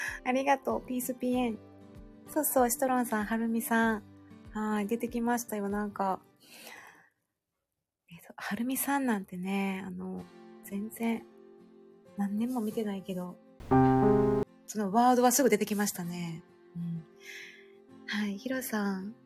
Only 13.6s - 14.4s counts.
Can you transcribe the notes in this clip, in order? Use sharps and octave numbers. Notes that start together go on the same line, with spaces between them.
C3 G5
G#3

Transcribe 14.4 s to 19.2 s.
そのワードはすぐ出てきましたね。うん。はい、ひろさん。